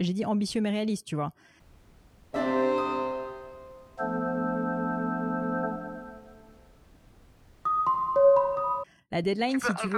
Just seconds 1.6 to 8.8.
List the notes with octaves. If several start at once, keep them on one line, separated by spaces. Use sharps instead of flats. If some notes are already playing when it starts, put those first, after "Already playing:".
C3 C4 D4 C5 E5
D#6
F3 A3 B3 D4 A4 C5
D#6
C6
C#5
B5
D#6